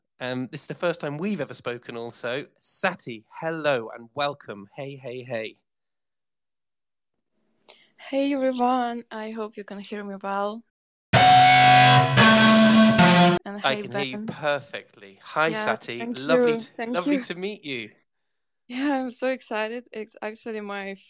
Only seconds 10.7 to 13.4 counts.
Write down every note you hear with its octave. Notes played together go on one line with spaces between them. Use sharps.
C3 F#5
C2 A3
F3